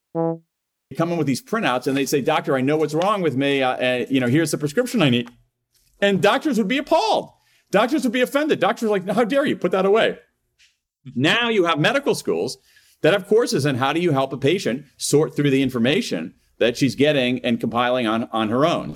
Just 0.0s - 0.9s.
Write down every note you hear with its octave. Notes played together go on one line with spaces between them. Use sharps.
E3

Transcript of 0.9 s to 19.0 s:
come in with these printouts, and they say, "Doctor, I know what's wrong with me. Uh, and, you know, here's the prescription I need." And doctors would be appalled. Doctors would be offended. Doctors like, "How dare you put that away?" now you have medical schools that have courses on how do you help a patient sort through the information that she's getting and compiling on, on her own.